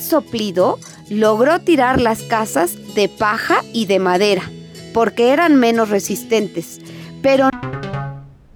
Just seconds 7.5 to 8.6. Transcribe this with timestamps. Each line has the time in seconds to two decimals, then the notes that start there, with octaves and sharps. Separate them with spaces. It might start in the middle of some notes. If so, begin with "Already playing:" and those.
7.53 B3
7.63 C3
7.73 C#3
7.83 G3
7.93 C#3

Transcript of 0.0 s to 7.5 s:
soplido logró tirar las casas de paja y de madera, porque eran menos resistentes, pero